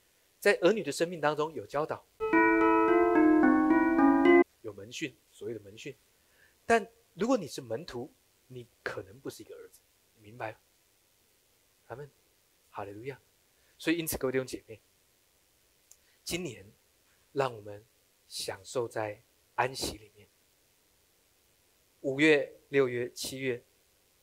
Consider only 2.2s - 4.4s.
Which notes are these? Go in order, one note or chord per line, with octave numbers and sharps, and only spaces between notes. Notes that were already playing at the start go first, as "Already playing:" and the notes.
Already playing: A4
E4
A4
F4
D#4
C4
E4
C#4
F4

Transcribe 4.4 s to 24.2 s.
有门训，所谓的门训。但如果你是门徒，你可能不是一个儿子，明白吗？他们，哈利路亚。所以因此，各位弟兄姐妹，今年让我们。享受在安息里面。五月、六月、七月，